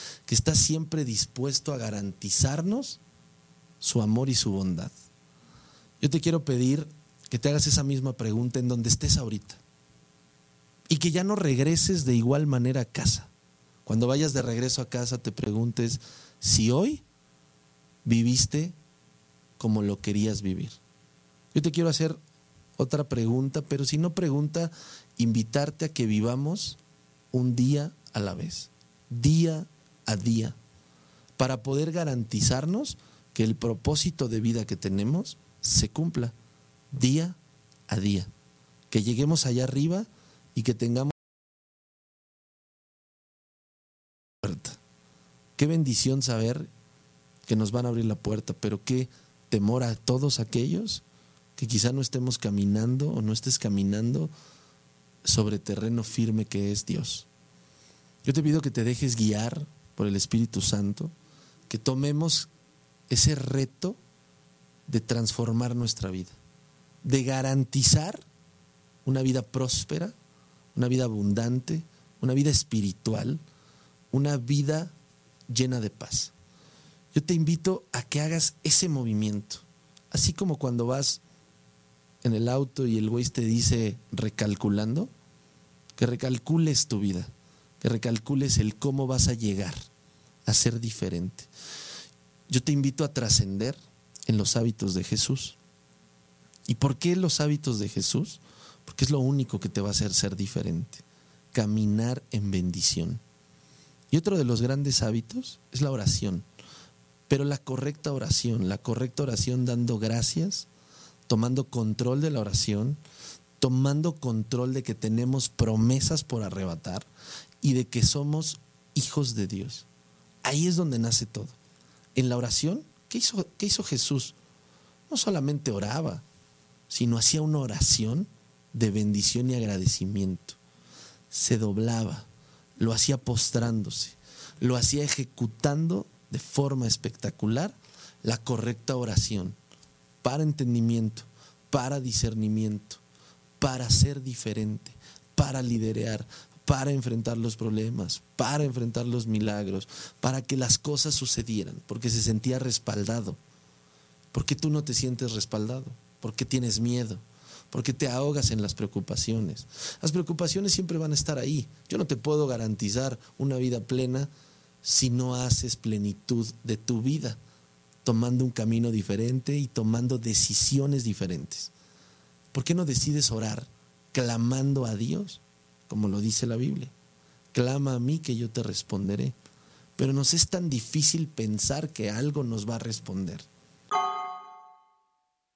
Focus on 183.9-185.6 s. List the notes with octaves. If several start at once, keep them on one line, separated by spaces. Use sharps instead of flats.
F#5 A5 C#6 D#6